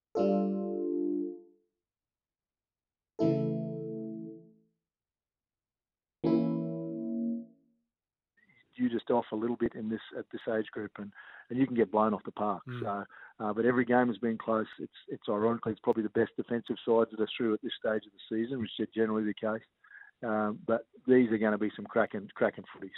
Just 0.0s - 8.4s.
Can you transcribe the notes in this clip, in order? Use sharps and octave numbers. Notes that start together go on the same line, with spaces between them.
G3 D4 F4 A4
C#3 E3 A3 E4 A4
E3 A#3 C#4 E4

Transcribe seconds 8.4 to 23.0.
you just off a little bit in this at this age group, and, and you can get blown off the park. Mm. So, uh, but every game has been close. It's it's ironically it's probably the best defensive sides that are through at this stage of the season, which is generally the case. Um, but these are going to be some cracking cracking footy.